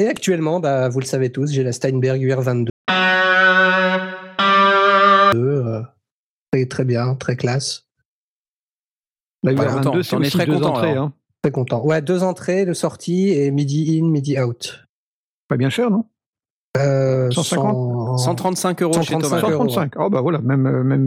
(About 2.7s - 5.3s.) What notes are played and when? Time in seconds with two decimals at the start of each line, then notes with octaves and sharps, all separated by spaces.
2.89 F#3
4.39 G3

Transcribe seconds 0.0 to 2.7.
Et actuellement, bah, vous le savez tous, j'ai la Steinberg UR22.